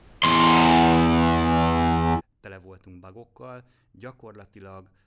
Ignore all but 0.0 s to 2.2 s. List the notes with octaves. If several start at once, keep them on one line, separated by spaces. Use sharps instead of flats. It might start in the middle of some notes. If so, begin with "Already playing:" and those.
E2 C6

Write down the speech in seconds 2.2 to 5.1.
tele voltunk bugokkal, gyakorlatilag